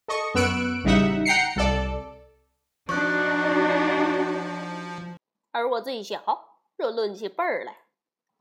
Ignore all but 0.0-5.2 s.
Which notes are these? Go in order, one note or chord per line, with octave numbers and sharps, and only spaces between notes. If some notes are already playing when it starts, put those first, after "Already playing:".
A4 D#5 C#6
F#2 B3 C#6 E6 F#6 D7
A1 C#3 G3 D#4 E5 F#5
F#5 G5 A#5 C7 C#7
C2 A4 D5
F3 D4 D#4 F#4 C#6 F#6